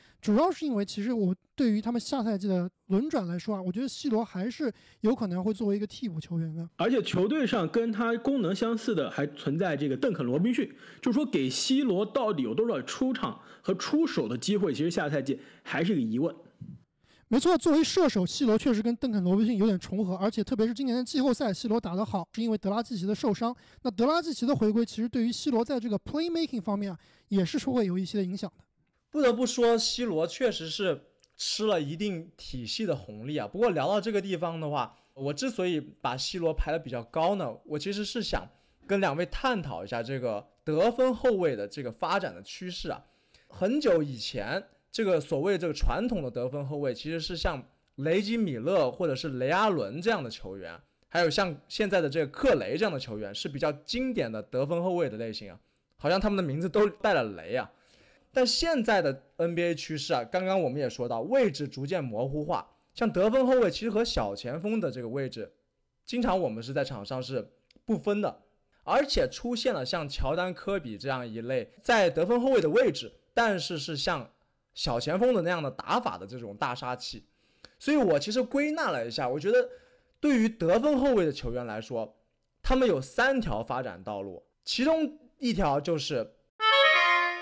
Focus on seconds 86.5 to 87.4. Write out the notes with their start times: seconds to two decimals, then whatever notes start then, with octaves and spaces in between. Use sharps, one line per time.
86.61 A4
86.72 C#5
86.83 D#5
86.95 F4